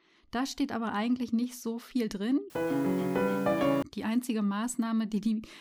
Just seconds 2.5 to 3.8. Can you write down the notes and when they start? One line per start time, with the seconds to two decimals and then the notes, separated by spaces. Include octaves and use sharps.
2.55 E3 B4
2.70 C#3
2.85 F#3
3.00 C#3
3.15 G3 B4
3.31 C#3
3.46 E3 D5
3.61 C#3 C#5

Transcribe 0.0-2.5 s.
Da steht aber eigentlich nicht so viel drin.